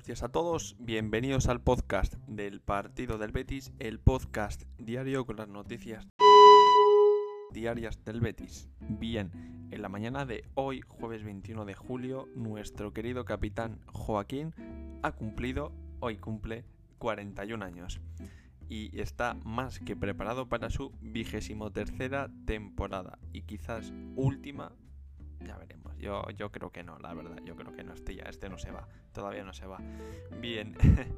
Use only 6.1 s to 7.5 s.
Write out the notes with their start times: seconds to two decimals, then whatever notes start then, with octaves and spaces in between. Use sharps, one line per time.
6.21 G#4 B5
6.76 G#4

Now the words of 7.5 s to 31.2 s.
diarias del Betis. Bien, en la mañana de hoy, jueves 21 de julio, nuestro querido capitán Joaquín ha cumplido, hoy cumple 41 años y está más que preparado para su vigésimo tercera temporada y quizás última ya veremos. Yo, yo creo que no, la verdad. Yo creo que no. Este ya, este no se va. Todavía no se va. Bien,